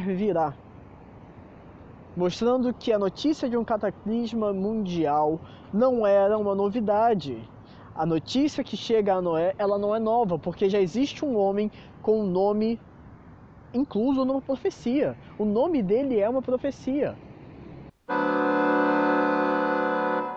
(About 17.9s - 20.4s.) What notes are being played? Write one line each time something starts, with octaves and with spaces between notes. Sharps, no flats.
D2 F#3 B3 D4 B4 C5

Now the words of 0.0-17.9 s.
virá. Mostrando que a notícia de um cataclisma mundial não era uma novidade. A notícia que chega a Noé, ela não é nova, porque já existe um homem com o um nome incluso numa profecia. O nome dele é uma profecia.